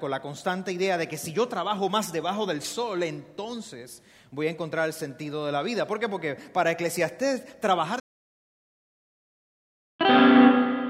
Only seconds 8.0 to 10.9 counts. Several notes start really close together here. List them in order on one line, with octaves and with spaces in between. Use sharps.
E4 G4 B3 C#4